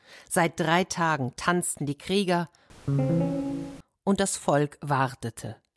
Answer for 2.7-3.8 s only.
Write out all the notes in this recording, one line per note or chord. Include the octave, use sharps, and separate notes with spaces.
C#3
C4
E3
C#4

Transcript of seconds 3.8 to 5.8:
und das Volk wartete